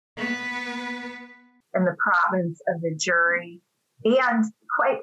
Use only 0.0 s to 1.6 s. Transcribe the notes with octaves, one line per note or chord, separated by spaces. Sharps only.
B3 B4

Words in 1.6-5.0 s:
and the province of the jury and quite